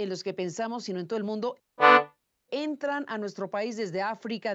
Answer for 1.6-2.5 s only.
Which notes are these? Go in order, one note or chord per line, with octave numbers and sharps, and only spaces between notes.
D3 B3 D4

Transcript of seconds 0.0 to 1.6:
en los que pensamos, sino en todo el mundo,